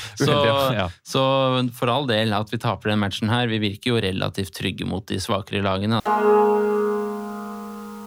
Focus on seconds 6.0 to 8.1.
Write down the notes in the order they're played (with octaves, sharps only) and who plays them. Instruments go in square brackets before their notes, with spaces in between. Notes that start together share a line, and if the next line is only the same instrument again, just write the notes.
[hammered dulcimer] G#3 A#3